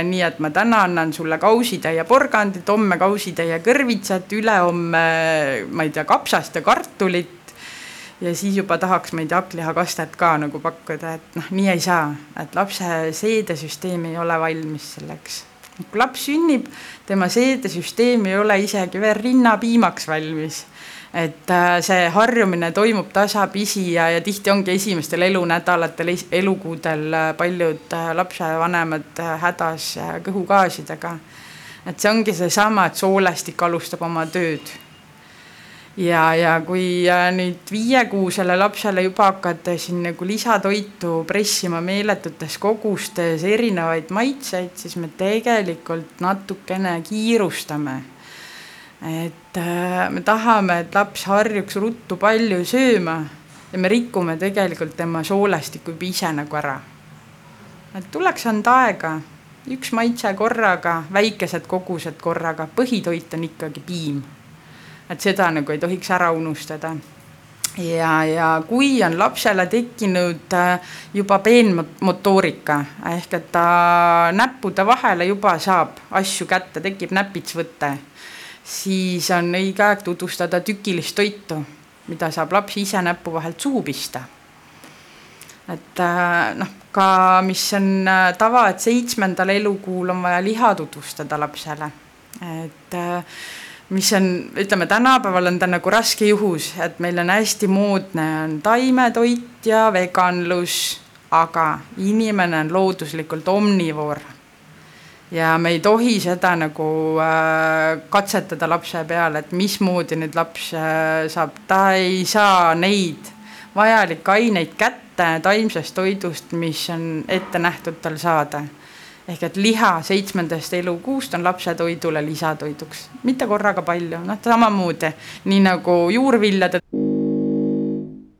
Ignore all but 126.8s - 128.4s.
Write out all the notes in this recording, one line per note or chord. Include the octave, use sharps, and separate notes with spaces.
G#1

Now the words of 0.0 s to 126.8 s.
nii, et ma täna annan sulle kausitäie porgandit, homme kausitäie kõrvitsat, ülehomme ma ei tea, kapsast ja kartulit. ja siis juba tahaks, ma ei tea, hakklihakastet ka nagu pakkuda, et noh, nii ei saa, et lapse seedesüsteem ei ole valmis selleks. kui laps sünnib, tema seedesüsteem ei ole isegi veel rinnapiimaks valmis et äh, see harjumine toimub tasapisi ja, ja tihti ongi esimestel elunädalatel, elukuudel äh, paljud äh, lapsevanemad hädas kõhugaasidega. et see ongi seesama, et soolestik alustab oma tööd. ja, ja kui nüüd viiekuusele lapsele juba hakata siin nagu lisatoitu pressima meeletutes kogustes erinevaid maitseid, siis me tegelikult natukene kiirustame et äh, me tahame, et laps harjuks ruttu palju sööma ja me rikume tegelikult tema soolestiku juba ise nagu ära. et tuleks anda aega, üks maitse korraga, väikesed kogused korraga, põhitoit on ikkagi piim. et seda nagu ei tohiks ära unustada ja, ja kui on lapsele tekkinud äh, juba peenmotoorika ehk et ta näppude vahele juba saab asju kätte, tekib näpitsvõte, siis on õige aeg tutvustada tükilist toitu, mida saab laps ise näpu vahelt suhu pista. et äh, noh, ka mis on äh, tava, et seitsmendal elukuul on vaja liha tutvustada lapsele, et mis on, ütleme tänapäeval on ta nagu raske juhus, et meil on hästi moodne on taimetoit ja veganlus, aga inimene on looduslikult omnivoor. Ja me ei tohi seda nagu äh, katsetada lapse peal, et mismoodi nüüd laps äh, saab, ta ei saa neid vajalikke aineid kätte taimsest toidust, mis on ette nähtud tal saada. Ehk et liha seitsmendast elukuust on lapse toidule lisatoiduks, mitte korraga palju, noh samamoodi. Nii nagu juurviljade